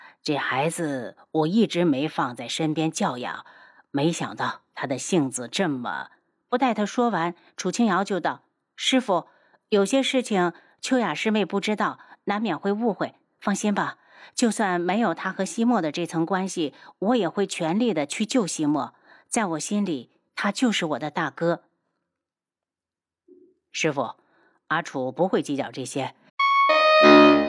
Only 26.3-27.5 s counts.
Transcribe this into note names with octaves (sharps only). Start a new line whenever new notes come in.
C#6
D#5
D2